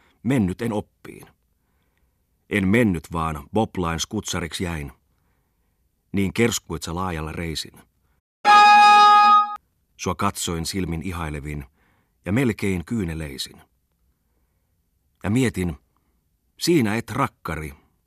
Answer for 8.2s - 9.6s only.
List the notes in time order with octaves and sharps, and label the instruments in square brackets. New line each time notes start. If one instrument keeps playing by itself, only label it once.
[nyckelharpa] G#5 D#6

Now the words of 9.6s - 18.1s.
Sua katsoin silmin ihailevin ja melkein kyyneleisin. Ja mietin, siinä et rakkari,